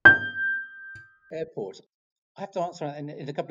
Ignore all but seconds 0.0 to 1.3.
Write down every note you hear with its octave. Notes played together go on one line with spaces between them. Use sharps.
G6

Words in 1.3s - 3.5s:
airport. I have to answer in, in a couple